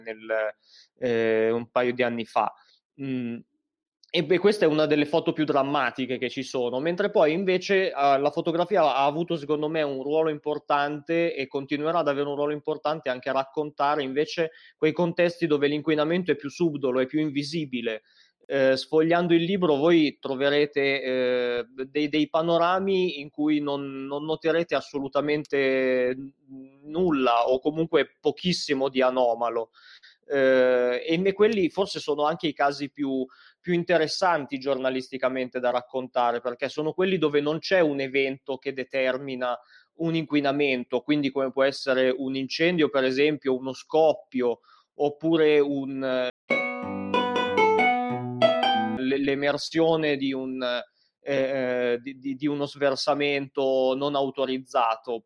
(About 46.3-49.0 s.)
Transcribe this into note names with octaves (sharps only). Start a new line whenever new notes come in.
B3 C#5
G2
B3 B4
B4
G2
A4
B3 F#5
B2
B3 E5
G5
A2